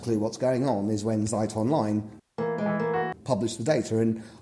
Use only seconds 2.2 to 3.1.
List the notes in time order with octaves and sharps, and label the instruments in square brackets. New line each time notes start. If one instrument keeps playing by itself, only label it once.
[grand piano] E3 [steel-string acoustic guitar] A#3
[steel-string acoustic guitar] G#3
[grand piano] E3
[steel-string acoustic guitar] A#3
[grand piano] F#4